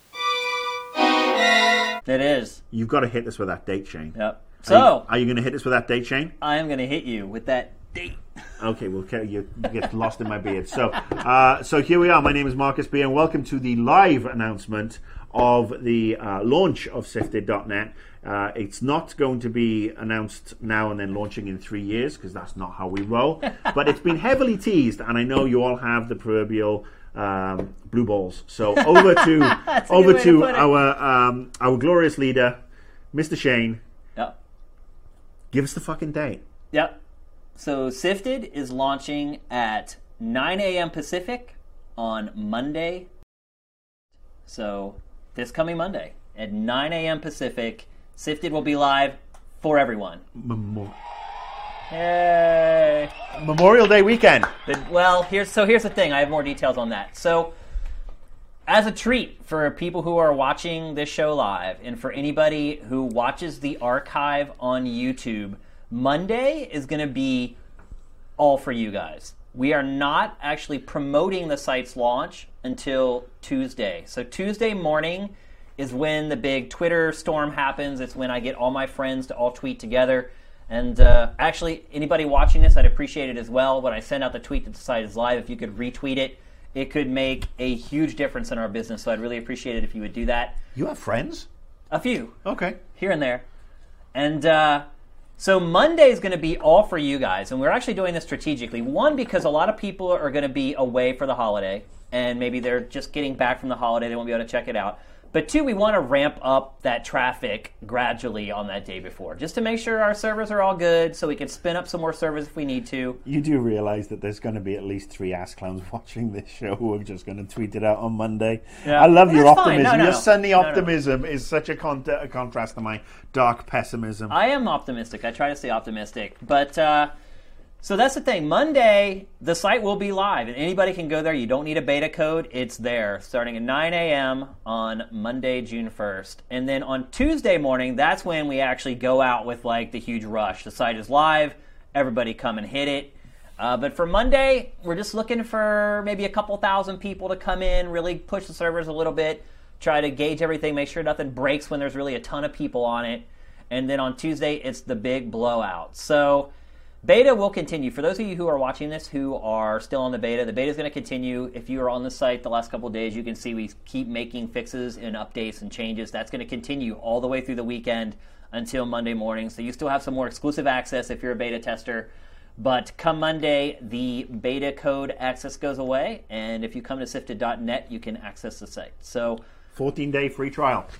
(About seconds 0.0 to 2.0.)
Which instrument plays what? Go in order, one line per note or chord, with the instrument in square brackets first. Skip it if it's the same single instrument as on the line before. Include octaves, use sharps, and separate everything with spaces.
[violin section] B4 D6
B3 C4 D#4 F#4 D#5 G5
A3 B4 F5 A#6 B6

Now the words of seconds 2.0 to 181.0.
it is. You've got to hit us with that date, Shane. Yep. Are you- So are you, going to hit us with that date, Shane? I am going to hit you with that date. Okay, well, you, you get lost in my beard. So, uh, so here we are. My name is Marcus B, and welcome to the live announcement of the uh, launch of SIFTD.net. Uh, it's not going to be announced now and then launching in three years because that's not how we roll. but it's been heavily teased, and I know you all have the proverbial um, blue balls. So over to over to to our um, our glorious leader, Mr. Shane. Yep. Give us the fucking date. Yep. So SIFTD is launching at 9 a.m. Pacific on Monday. So this coming Monday at 9 a.m. Pacific, SIFTD will be live for everyone. Memo- Yay! Memorial Day weekend. The- well, here's so here's the thing. I have more details on that. So, as a treat for people who are watching this show live, and for anybody who watches the archive on YouTube, Monday is going to be all for you guys. We are not actually promoting the site's launch until Tuesday. So Tuesday morning is when the big Twitter storm happens. It's when I get all my friends to all tweet together. And uh, actually, anybody watching this, I'd appreciate it as well. When I send out the tweet that the site is live, if you could retweet it, it could make a huge difference in our business. So I'd really appreciate it if you would do that. You have friends? A few Okay. here and there. And uh, so Monday is going to be all for you guys. And we're actually doing this strategically. One, because a lot of people are going to be away for the holiday, and maybe they're just getting back from the holiday, they won't be able to check it out. But two, we want to ramp up that traffic gradually on that day before, just to make sure our servers are all good so we can spin up some more servers if we need to. You do realize that there's going to be at least three ass clowns watching this show who are just going to tweet it out on Monday. Yeah. I love your optimism. No, no, your sunny No, no. optimism is such a, con- a contrast to my dark pessimism. I am optimistic. I try to stay optimistic. But uh, so that's the thing. Monday, the site will be live, and anybody can go there. You don't need a beta code. It's there starting at 9 a.m. on Monday, June 1st. And then on Tuesday morning, that's when we actually go out with like the huge rush. The site is live. Everybody come and hit it. Uh, but for Monday, we're just looking for maybe a couple thousand people to come in, really push the servers a little bit, try to gauge everything, make sure nothing breaks when there's really a ton of people on it. And then on Tuesday, it's the big blowout. So beta will continue. For those of you who are watching this who are still on the beta, the beta is going to continue. If you are on the site the last couple of days, you can see we keep making fixes and updates and changes. That's going to continue all the way through the weekend until Monday morning. So you still have some more exclusive access if you're a beta tester. But come Monday, the beta code access goes away, and if you come to SIFTD.net, you can access the site. So, 14 day free trial.